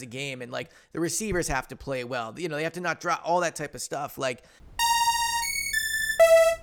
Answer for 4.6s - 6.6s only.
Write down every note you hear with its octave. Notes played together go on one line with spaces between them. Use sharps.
A#5
C#7
A6
E5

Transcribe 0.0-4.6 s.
a game and like the receivers have to play well. You know, they have to not drop all that type of stuff. Like